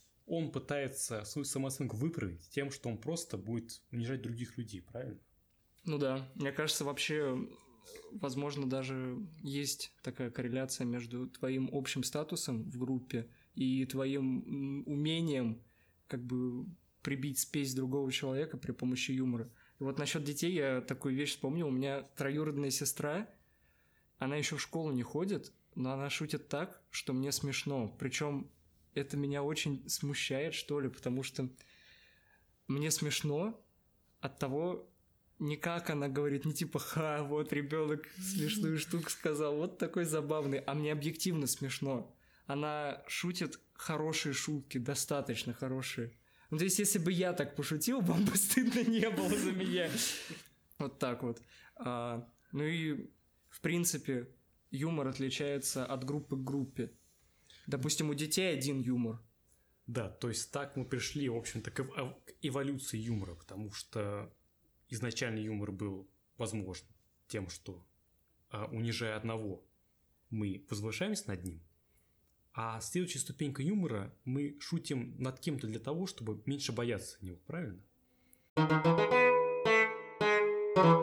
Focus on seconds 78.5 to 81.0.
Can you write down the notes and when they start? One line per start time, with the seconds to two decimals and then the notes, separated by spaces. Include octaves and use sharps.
78.57 D#3
78.70 D#3
78.84 E3
78.98 G#3
79.11 B3
79.65 A3
80.21 G#3
80.76 F#3
80.83 E3